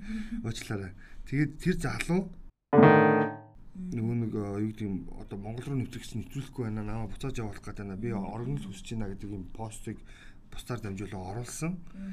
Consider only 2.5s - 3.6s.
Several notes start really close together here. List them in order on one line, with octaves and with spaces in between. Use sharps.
D3 A2 D#3